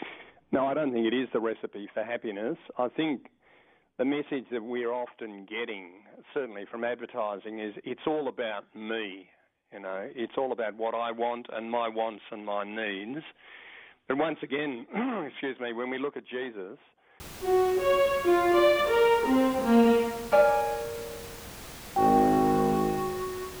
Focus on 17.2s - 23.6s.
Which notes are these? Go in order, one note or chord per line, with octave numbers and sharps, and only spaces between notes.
F#4
C#5
F4
D5
A#4
C4
A#3
A#4 C#5 D5 G#5
G#1 F#4 G5